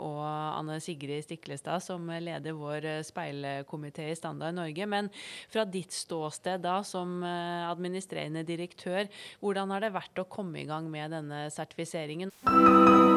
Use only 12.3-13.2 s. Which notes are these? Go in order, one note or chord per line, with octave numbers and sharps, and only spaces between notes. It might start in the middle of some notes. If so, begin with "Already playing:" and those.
G3 C4 E4 B4 E6
D#6
D#6